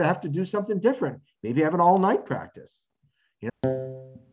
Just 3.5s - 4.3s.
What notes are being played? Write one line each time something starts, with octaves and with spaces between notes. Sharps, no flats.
C3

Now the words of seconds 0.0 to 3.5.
have to do something different. Maybe have an all night practice you